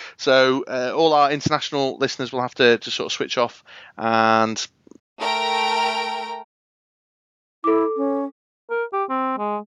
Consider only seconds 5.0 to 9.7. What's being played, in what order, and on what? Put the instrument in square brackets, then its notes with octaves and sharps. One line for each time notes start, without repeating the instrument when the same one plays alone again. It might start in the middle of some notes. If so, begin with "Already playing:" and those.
[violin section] A3 A#4 G5 A#5 D7
[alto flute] E4 [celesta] A4 D6
[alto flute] C#4
[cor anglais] A#4
G4
C4
G#3